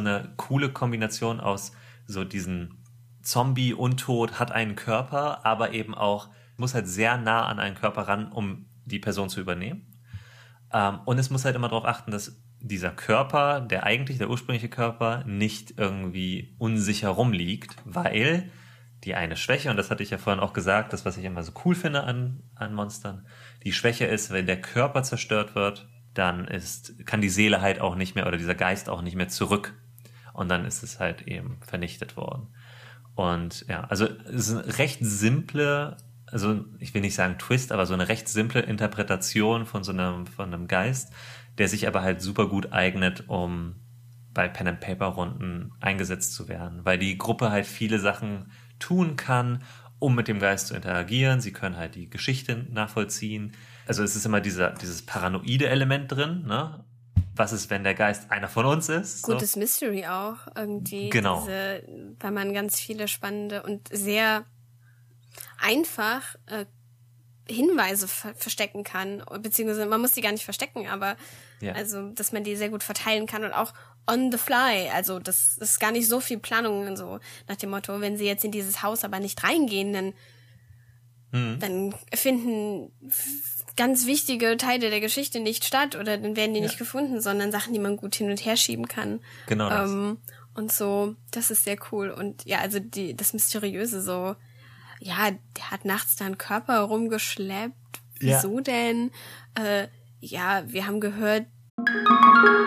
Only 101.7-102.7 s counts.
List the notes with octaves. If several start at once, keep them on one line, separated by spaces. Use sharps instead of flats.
A#3
G#6
G#4
D#6
A#3 C#6
A#3 C#6
F6
G#4 G#6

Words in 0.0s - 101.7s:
eine coole Kombination aus so diesen Zombie Untot hat einen Körper, aber eben auch muss halt sehr nah an einen Körper ran, um die Person zu übernehmen. Ähm, und es muss halt immer darauf achten, dass dieser Körper, der eigentlich der ursprüngliche Körper, nicht irgendwie unsicher rumliegt, weil die eine Schwäche, und das hatte ich ja vorhin auch gesagt, das, was ich immer so cool finde an, an Monstern, die Schwäche ist, wenn der Körper zerstört wird, dann ist, kann die Seele halt auch nicht mehr oder dieser Geist auch nicht mehr zurück. Und dann ist es halt eben vernichtet worden. Und ja, also es ist eine recht simple, also ich will nicht sagen Twist, aber so eine recht simple Interpretation von so einem, von einem Geist, der sich aber halt super gut eignet, um bei Pen and Paper Runden eingesetzt zu werden, weil die Gruppe halt viele Sachen tun kann, um mit dem Geist zu interagieren. Sie können halt die Geschichte nachvollziehen. Also es ist immer dieser, dieses paranoide Element drin, ne? Was ist, wenn der Geist einer von uns ist? So. Gutes Mystery auch irgendwie. Genau. Diese, weil man ganz viele spannende und sehr einfach äh, Hinweise ver verstecken kann, beziehungsweise man muss die gar nicht verstecken, aber ja. also, dass man die sehr gut verteilen kann und auch on the fly. Also das, ist gar nicht so viel Planung und so nach dem Motto, wenn sie jetzt in dieses Haus aber nicht reingehen, dann, mhm. dann finden ganz wichtige Teile der Geschichte nicht statt oder dann werden die ja. nicht gefunden, sondern Sachen, die man gut hin und her schieben kann. Genau. Das. Ähm, und so, das ist sehr cool. Und ja, also die, das Mysteriöse so, ja, der hat nachts da einen Körper rumgeschleppt. Wieso ja. denn? Äh, ja, wir haben gehört,